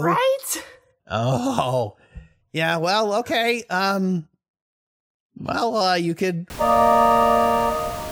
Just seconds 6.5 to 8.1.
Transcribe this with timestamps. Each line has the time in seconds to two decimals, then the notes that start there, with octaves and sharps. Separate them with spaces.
6.60 A#3 D5 D#5 A#5